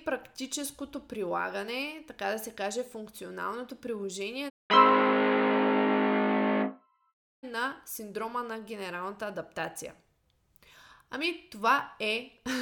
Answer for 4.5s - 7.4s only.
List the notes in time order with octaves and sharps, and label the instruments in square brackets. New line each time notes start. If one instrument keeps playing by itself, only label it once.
[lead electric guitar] G#3 C4 [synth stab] B5 C6 E6